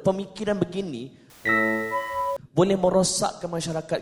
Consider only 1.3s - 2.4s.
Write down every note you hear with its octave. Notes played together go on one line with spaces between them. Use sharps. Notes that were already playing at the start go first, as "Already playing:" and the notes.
A2 E6 A#6 B6
C#5 B5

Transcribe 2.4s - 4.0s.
boleh merosakkan masyarakat